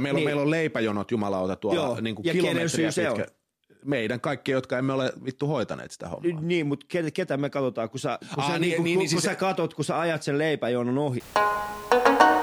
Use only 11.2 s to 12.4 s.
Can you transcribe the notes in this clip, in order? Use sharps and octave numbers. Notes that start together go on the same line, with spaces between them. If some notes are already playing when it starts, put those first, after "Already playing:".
G#3
B3
A#3 C#4
D#4 F#4